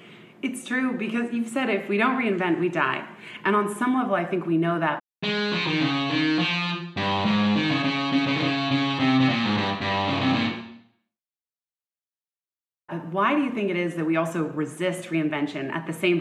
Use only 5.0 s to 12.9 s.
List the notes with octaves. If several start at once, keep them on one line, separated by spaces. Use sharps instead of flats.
G#3
F3
D#3
C#3
D#3
F3
G2
G#2
D#3
C#3
C#3
C#3
C#3
D#3
C#3
C#3
C3
C3
A#2
G#2
G2
G2
C#3
C3
A#2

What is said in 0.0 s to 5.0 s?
It's true because you've said if we don't reinvent, we die. And on some level, I think we know that.